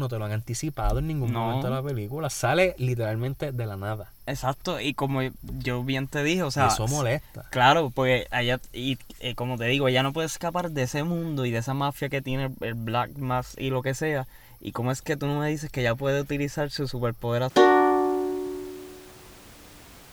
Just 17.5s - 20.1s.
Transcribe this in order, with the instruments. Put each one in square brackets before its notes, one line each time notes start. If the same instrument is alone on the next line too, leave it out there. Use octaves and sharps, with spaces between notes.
[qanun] D4 F#4 A#4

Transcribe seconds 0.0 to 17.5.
no te lo han anticipado en ningún No. momento de la película. Sale literalmente de la nada. Exacto, y como yo bien te dije, o sea, eso molesta. Claro, porque allá, y eh, como te digo, ella no puede escapar de ese mundo y de esa mafia que tiene el Black Mass y lo que sea. Y cómo es que tú no me dices que ella puede utilizar su superpoder a